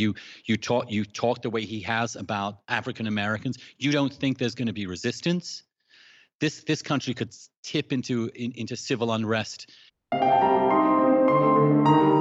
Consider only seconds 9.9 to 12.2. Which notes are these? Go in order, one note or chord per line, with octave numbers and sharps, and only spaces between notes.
C3 F5
G5
C3
A5
G3 A#5
G3
D#4 C6
C4
C4
C4
D3 C6
A3
D3
A3
D#3 A#5
G3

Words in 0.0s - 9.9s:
You you talk you talk the way he has about African Americans. You don't think there's going to be resistance. This this country could tip into in, into civil unrest